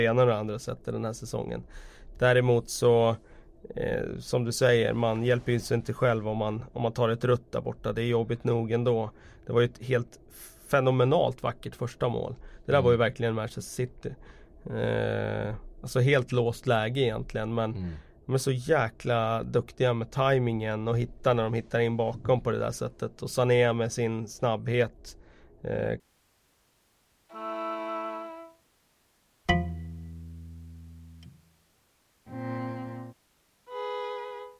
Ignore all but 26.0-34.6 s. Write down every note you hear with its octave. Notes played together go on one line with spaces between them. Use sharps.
A3 E4
E2 F3 B5
A#2 C4
G#4 B4